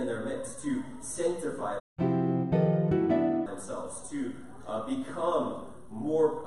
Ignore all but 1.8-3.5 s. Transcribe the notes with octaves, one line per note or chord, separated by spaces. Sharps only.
C3 F3 C4 E4 F#4 G4
D#3 F3 G4 A4 B4 D#5
A3 E4 F#4
B3 D4 E4 D5 E5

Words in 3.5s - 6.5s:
themselves, to uh, become more,